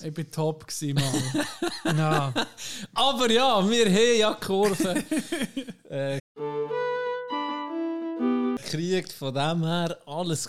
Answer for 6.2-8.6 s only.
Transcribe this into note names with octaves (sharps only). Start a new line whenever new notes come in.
D3 A4
B4
D4 B5
E4
B3 G4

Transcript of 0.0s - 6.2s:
Ich bin top gewesen, Mann. ja. Aber ja, wir haben ja die Kurve äh,